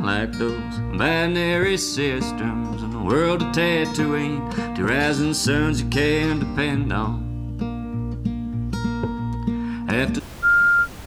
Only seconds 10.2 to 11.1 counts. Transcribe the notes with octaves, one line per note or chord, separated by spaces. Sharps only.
F6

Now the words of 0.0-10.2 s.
like those binary systems in the world of Tatooine, two rising suns you can depend on. After